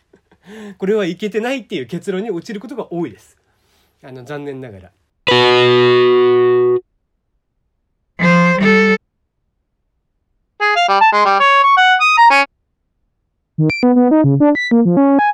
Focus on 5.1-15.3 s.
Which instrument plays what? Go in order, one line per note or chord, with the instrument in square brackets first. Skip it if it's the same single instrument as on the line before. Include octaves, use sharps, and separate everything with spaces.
[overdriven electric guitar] F#4 B4
[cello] F3 C5
G3 A4
[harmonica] G#4
F5
G3
A5
G#3
G3
C#5
C#6
F#5
D#6
A#5
C#4
[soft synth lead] D#3
D7
B3
B3
D#4
C#3
D4
B6
A#3
F3
C#4
G#5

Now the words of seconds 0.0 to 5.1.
これはいけてないっていう結論に陥ることが多いです。あの残念ながら。